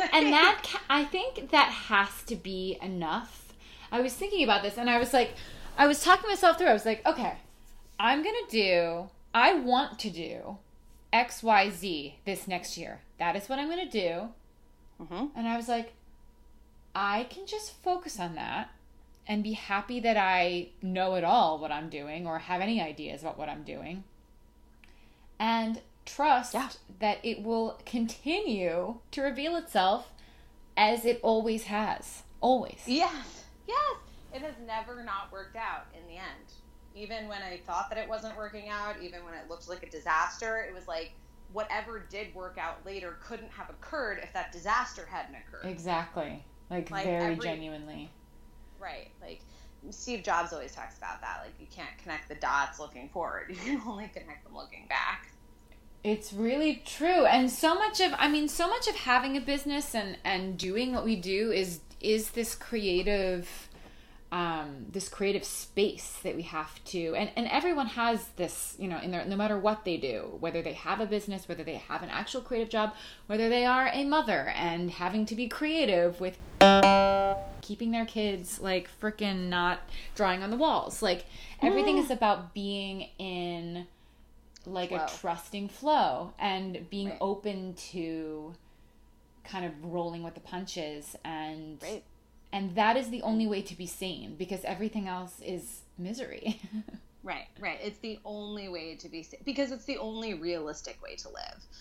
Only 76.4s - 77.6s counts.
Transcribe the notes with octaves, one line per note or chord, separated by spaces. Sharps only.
G3
G3